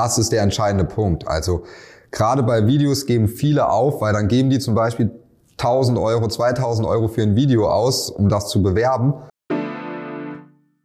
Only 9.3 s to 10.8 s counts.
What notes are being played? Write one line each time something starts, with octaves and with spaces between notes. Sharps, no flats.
D3 F3 A3 B3 D4 A4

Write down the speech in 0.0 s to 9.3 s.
das ist der entscheidende Punkt. Also gerade bei Videos geben viele auf, weil dann geben die zum Beispiel 1000 Euro, 2000 Euro für ein Video aus, um das zu bewerben,